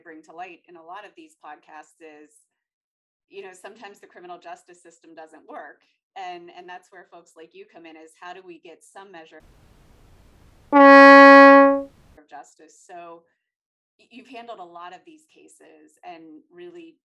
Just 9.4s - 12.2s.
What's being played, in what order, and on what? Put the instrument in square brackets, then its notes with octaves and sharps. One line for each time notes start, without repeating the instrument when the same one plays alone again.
[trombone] C#4